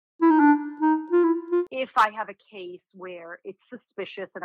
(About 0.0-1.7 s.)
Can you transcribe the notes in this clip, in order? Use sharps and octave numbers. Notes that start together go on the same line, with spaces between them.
E4
D#4
D4
D#4
F4
E4
F4